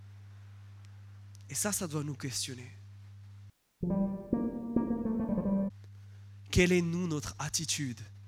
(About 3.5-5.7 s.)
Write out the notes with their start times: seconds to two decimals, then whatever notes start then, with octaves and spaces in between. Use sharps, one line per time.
3.83 F3
3.90 G3
4.32 A#3
4.76 A#3
4.90 A#3
5.05 A3
5.19 A3
5.29 G3
5.37 F3
5.45 G3